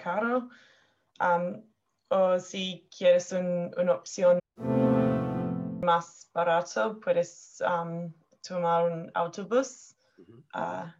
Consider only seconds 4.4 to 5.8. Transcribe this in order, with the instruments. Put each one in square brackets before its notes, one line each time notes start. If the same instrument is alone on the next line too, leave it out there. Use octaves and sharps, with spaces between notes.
[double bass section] D#2 A2 C3 F3 A3 B3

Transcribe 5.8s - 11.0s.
más barato, puedes um, tomar un autobús uh,